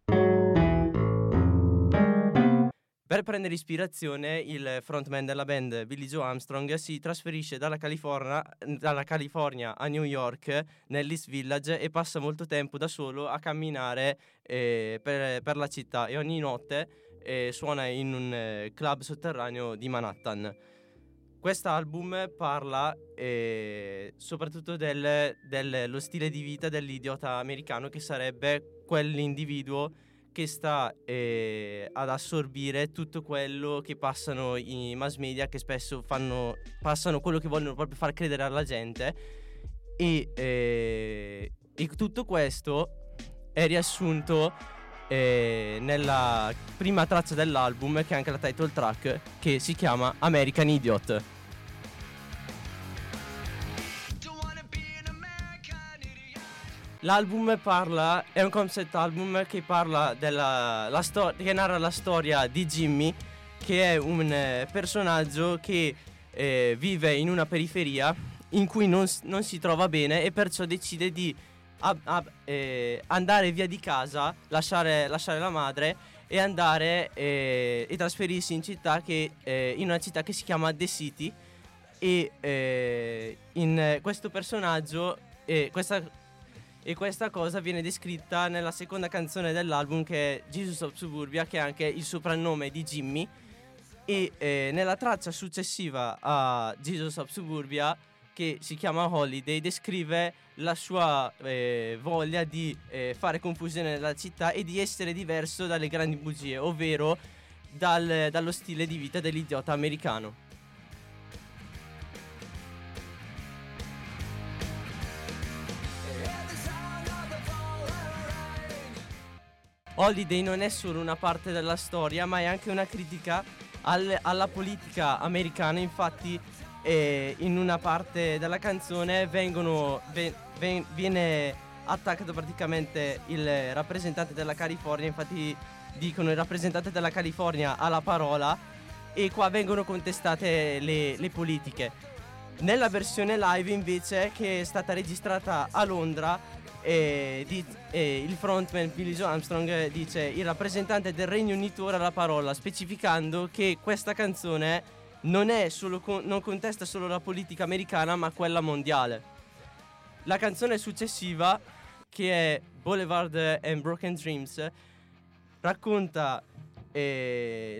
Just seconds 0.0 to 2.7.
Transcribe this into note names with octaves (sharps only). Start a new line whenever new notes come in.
G#2 F#3
B1 E2 E3
A1
A1 F2
D#3 G3 G#3
C3 A#3 B3